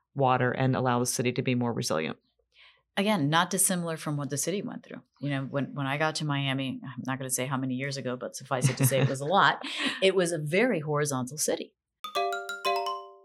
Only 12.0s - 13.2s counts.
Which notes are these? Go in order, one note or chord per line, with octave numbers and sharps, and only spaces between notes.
D#6
G4 D5 F5 D6
F6
F6
G4 D5 F5 C6
A#5
C6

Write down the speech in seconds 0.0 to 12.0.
water and allow the city to be more resilient. Again, not dissimilar from what the city went through. You know, when, when I got to Miami, I'm not going to say how many years ago, but suffice it to say it was a lot. It was a very horizontal city.